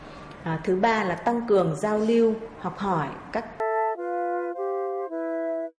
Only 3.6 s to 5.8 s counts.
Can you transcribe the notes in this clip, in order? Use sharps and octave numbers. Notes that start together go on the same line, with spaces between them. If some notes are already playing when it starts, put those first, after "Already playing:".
Already playing: A4 E5 A5
F4 B4 F5
G4 C5 F5
E4 B4 E5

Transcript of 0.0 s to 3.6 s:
À, thứ ba là tăng cường giao lưu học hỏi các